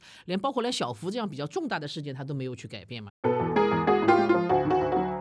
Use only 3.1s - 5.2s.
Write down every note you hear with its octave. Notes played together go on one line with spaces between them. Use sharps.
B2 A4 B4
E2
G#3 G#4 A#4
E2
G#3 F#4 G#4
A2
F4 G4
G#3
F3 F4
D2 F#4
D#3
F#4
D2
F#3 F#4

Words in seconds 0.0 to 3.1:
连包括连小福这样比较重大的事件，她都没有去改变嘛。